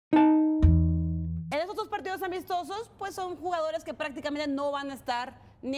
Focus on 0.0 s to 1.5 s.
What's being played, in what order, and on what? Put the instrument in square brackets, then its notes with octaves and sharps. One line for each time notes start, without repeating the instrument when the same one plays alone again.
[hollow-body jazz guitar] D#4 A5
[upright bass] E2